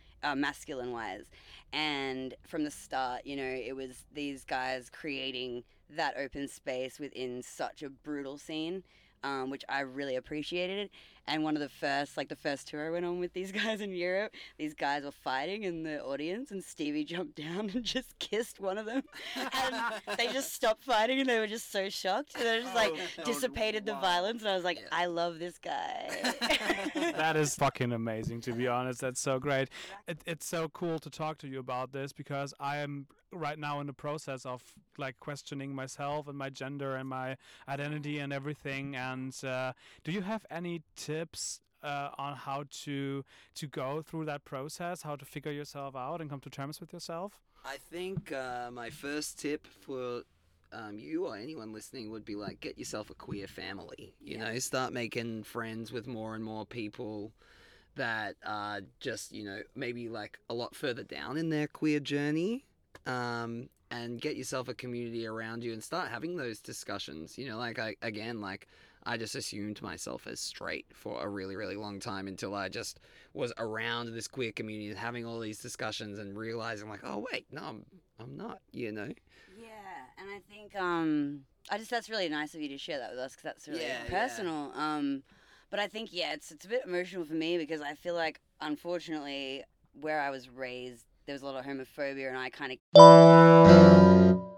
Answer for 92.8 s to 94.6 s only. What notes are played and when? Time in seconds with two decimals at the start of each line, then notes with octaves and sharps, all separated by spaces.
92.96 E3 D5 B5
93.65 F#2 F3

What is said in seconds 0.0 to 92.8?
uh, masculine wise and from the start you know it was these guys creating that open space within such a brutal scene um, which I really appreciated. And one of the first, like the first tour I went on with these guys in Europe, these guys were fighting in the audience, and Stevie jumped down and just kissed one of them, and they just stopped fighting, and they were just so shocked. And they just like Oh, dissipated the wow. violence, and I was like, Yeah. I love this guy. that is fucking amazing to be honest that's so great it, it's so cool to talk to you about this because i am right now in the process of like questioning myself and my gender and my identity and everything and uh, do you have any tips uh, on how to to go through that process how to figure yourself out and come to terms with yourself I think uh, my first tip for um, you or anyone listening would be like get yourself a queer family. You know, start making friends with more and more people that are just you know maybe like a lot further down in their queer journey. Um, and get yourself a community around you and start having those discussions. You know, like I again, like I just assumed myself as straight for a really, really long time until I just was around this queer community and having all these discussions and realizing like, oh wait, no, I'm I'm not. You know. Yeah, and I think um, I just that's really nice of you to share that with us because that's really Yeah, yeah. personal. Um, but I think yeah, it's it's a bit emotional for me because I feel like unfortunately where I was raised there was a lot of homophobia and I kind of